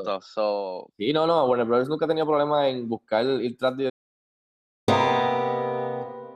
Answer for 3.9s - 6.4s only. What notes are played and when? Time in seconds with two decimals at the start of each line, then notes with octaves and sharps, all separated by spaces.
4.88 C3 A#3 B3 G4 D#5 E5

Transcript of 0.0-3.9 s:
Exacto. So, Sí, no, no, Warner Brothers nunca ha tenido problema en buscar ir tras de